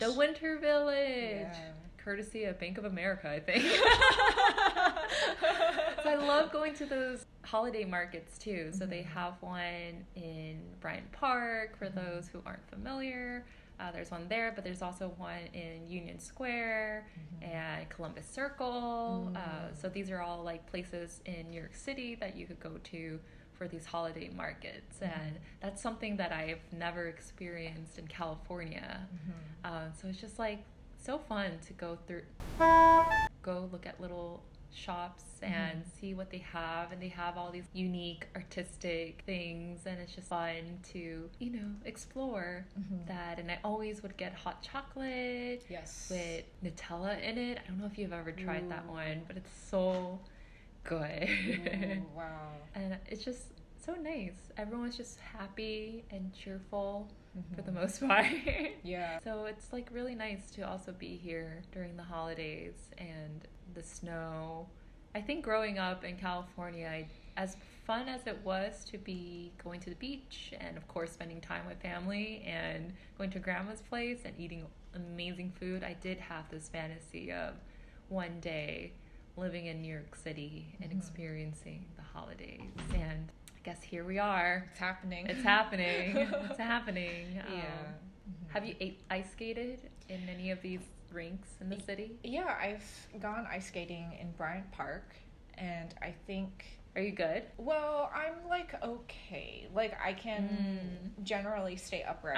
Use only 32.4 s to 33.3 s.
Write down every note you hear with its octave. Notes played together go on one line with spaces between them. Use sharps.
E4
A5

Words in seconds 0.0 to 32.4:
The Winter Village. Yeah. Courtesy of Bank of America, I think. so I love going to those holiday markets too. So they Mhm. have one in Bryant Park for Mhm. those who aren't familiar. Uh, there's one there, but there's also one in Union Square Mhm. and Columbus Circle. Uh, Mm. so these are all like places in New York City that you could go to for these holiday markets, Mhm. and that's something that I've never experienced in California. Mhm. Um, so it's just like so fun to go through,